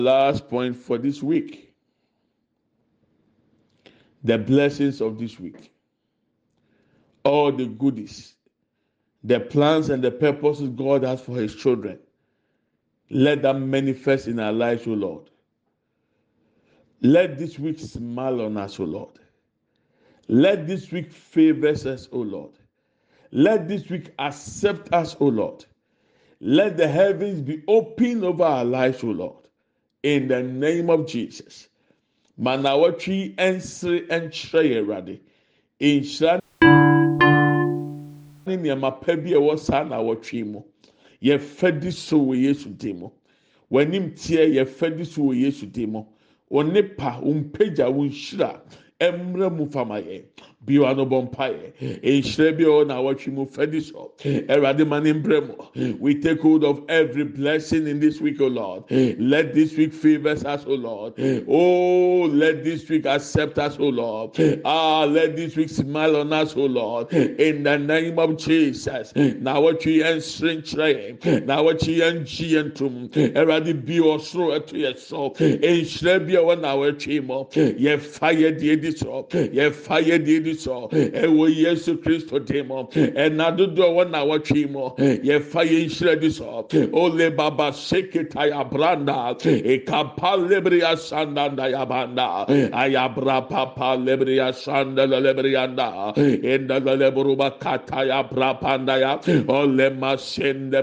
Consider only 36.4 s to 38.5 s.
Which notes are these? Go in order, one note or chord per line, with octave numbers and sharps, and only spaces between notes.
D3 E4
D3 F4